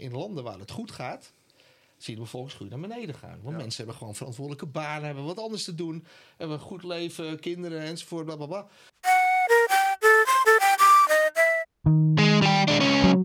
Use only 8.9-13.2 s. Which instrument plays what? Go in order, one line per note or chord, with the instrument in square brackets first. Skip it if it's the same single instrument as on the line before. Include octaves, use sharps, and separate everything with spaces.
[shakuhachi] F#5
A#4
G5
A4
C6
A4
G5
D6
D#5
E5
[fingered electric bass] D#3
[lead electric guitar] G#3
G3 G4
G#3 D4
C#2 C#4
[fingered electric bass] F#3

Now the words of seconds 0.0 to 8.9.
In landen waar het goed gaat, zie je de bevolkingsgroei naar beneden gaan. Want mensen hebben gewoon verantwoordelijke banen, hebben wat anders te doen, hebben een goed leven, kinderen enzovoort, bla bla bla.